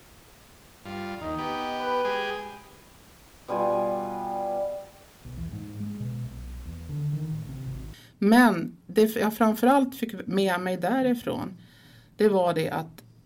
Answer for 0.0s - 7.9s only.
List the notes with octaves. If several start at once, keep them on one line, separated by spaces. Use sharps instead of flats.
G2 F4
D#2 D#4
B3 G4
B4
G#3 G4 G#4
B2 G3 F4 G#5
B1
E2
G#2
G#3
B2
B1
E2
D3
D#3
A1
C3
G#1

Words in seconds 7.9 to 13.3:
Men det jag framförallt fick med mig därifrån det var det att